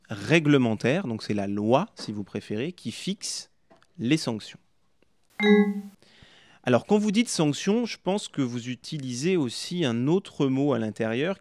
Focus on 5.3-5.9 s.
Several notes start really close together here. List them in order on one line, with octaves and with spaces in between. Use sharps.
G#3 G#4 G3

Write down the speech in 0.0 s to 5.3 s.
réglementaire, donc c'est la loi, si vous préférez, qui fixe les sanctions.